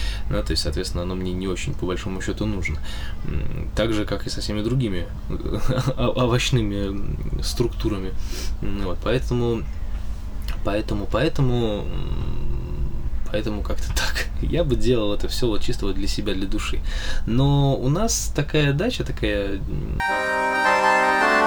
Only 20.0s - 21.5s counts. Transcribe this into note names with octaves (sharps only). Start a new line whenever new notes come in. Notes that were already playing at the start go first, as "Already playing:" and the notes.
Already playing: G5 A#5
G3 C4 D#4
A#5
G3 C4 D#4 A5 C6
A5 C6
G5 A#5
A3 D4 F#4 A5 C6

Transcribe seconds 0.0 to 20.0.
Да, то есть, соответственно, оно мне не очень, по большому счету, нужно. Так же, как и со всеми другими овощными структурами. Вот, поэтому, поэтому, поэтому Поэтому как-то так. Я бы делал это все вот чисто вот для себя, для души. Но у нас такая дача, такая